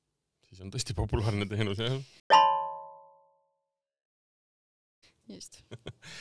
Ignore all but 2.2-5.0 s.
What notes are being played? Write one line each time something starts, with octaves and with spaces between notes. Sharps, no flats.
C#5 D#5 A5 B5 C6